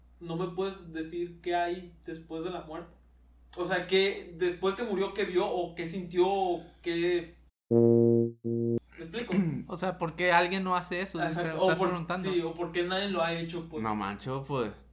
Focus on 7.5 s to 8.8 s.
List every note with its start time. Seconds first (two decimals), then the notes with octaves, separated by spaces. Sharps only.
7.71 A#2
8.45 A#2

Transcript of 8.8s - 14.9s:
¿Me explico? O sea, ¿por qué alguien no hace eso? Exacto. Pero O estás por, preguntando. sí, o por qué nadie lo ha hecho. Pues. No mancho, pues.